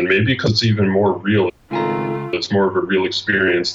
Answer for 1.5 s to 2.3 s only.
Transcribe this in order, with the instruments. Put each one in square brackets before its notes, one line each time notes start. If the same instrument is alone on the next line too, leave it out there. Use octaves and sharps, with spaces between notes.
[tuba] G#1 [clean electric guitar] C#2 G#5 A#5 [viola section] A3 [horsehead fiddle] F4